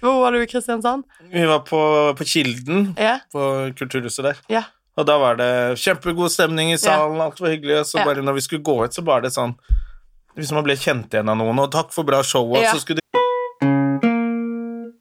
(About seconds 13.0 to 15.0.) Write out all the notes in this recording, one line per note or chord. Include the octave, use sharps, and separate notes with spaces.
B4
C#3
A#3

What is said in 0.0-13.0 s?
Hvor var du i Kristiansand? Vi var på, på Kilden, Ja. på Kulturhuset der. Ja. Og da var det kjempegod stemning i salen, alt var hyggelig, og så bare når vi skulle gå ut, så var det sånn Hvis man ble kjent igjen av noen, og takk for bra show, og så skulle